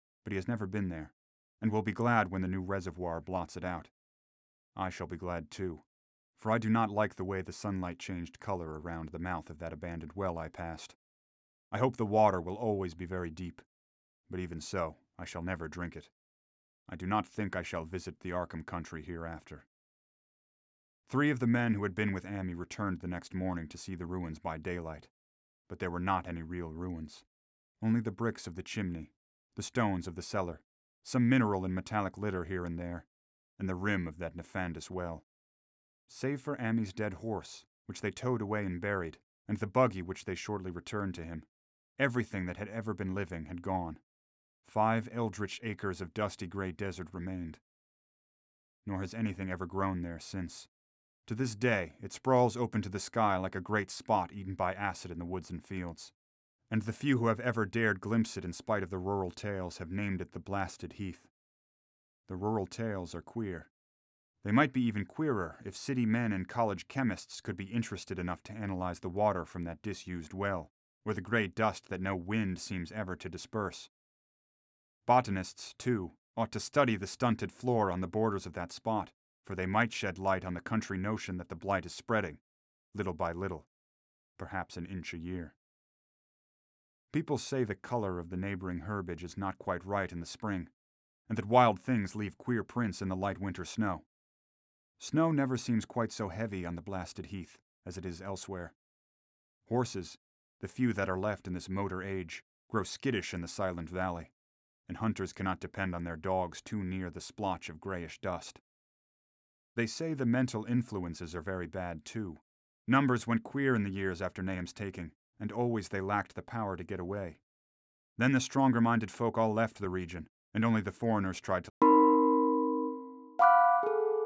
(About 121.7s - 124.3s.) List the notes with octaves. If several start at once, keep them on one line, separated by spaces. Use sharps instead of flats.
C4 D#4 A#4 B5 C6
F5 F#5 B5 D6 F6 F#6
G#4 A4